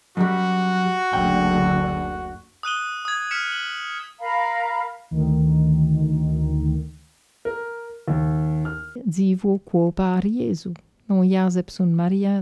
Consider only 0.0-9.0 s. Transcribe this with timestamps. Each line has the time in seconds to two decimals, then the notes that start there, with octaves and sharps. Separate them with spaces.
0.17 F#2 G3 F#4
1.13 F#1 D2 D3 G5
2.63 D#6 F#6 D#7 G7
3.05 D#6 G#6
3.31 F6 B6 C#7 E7
3.52 F#7
4.20 A#4 F5 A#5 B5
5.11 D2 D#3
7.45 A#4
8.08 D#2
8.65 F6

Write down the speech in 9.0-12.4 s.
dzīvo kopā ar Jēzu. Nu, Jāzeps un Marija